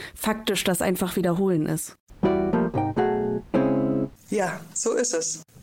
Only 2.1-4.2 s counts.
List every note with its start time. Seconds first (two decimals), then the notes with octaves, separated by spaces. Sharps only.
2.23 E2 G3 E4 F#4 D5
2.53 F3 G3 A3 A#3
2.74 C2 G#2 D#4 G5
2.96 B1 B2 A3 F#4 G#4 F#5
3.54 C#3 G#3 C4 C#4 E4